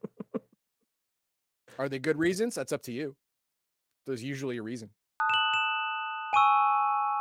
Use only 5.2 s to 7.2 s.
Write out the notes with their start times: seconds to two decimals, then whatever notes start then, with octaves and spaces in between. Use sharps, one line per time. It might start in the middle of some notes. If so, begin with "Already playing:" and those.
Already playing: A5 D#6 F#6
5.30 E7
5.34 F#7
5.54 E7
6.33 G#5 C#6 E6 D#7